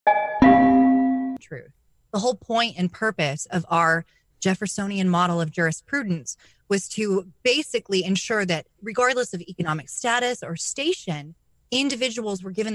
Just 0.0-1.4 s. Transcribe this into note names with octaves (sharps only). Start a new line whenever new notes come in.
D#5 G#5
C4 G4 F5 B5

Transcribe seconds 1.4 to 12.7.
truth. The whole point and purpose of our Jeffersonian model of jurisprudence was to basically ensure that, regardless of economic status or station, individuals were given